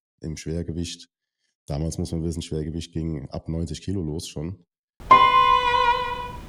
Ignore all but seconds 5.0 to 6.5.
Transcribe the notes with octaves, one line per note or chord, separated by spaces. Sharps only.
B4 C6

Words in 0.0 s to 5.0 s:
im Schwergewicht. Damals muss man wissen, Schwergewicht ging ab 90 Kilo los schon.